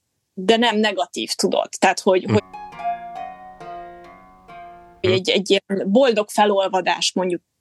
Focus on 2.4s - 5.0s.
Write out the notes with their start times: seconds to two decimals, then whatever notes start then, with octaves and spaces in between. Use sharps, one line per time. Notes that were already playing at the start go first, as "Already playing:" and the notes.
Already playing: F#2
2.53 G#5
2.72 F3 A#3
2.79 F5 G#5
3.15 F#2 D#5 F#5
3.60 F3 A#3
4.04 F#2
4.48 F3 A#3